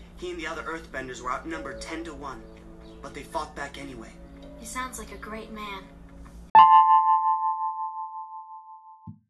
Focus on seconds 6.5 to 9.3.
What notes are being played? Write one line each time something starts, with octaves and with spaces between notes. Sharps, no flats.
A5 C6